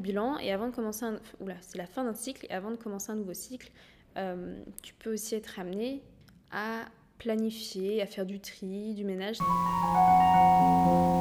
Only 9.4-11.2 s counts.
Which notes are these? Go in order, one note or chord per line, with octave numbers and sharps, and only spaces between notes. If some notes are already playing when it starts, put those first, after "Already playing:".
Already playing: F3 C#6
B5
F2
A#5
F3 G#5
F#5
F2 F#5
A#5
F3 F#5
F2
F3